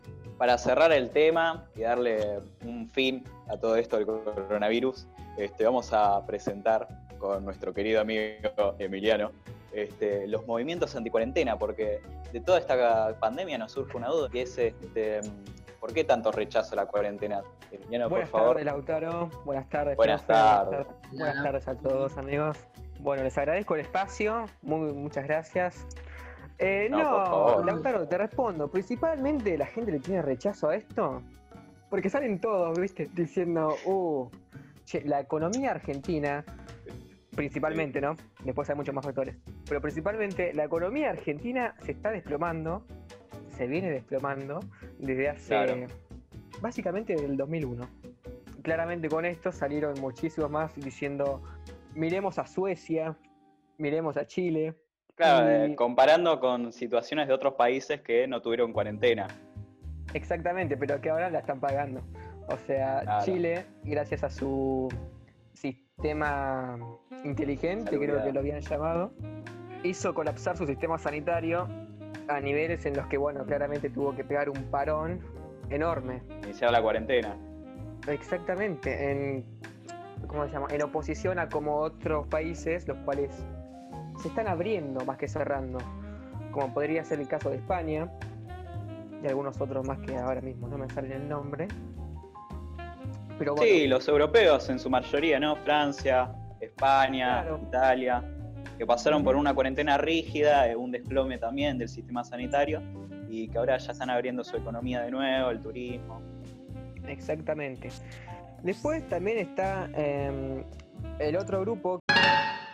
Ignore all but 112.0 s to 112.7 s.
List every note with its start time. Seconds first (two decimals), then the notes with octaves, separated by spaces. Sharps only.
112.09 G#5
112.16 A#5
112.23 A5